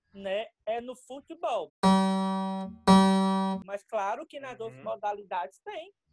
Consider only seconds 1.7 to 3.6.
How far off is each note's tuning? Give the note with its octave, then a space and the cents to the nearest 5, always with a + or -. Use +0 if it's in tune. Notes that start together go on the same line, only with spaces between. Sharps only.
G3 -40
G3 -35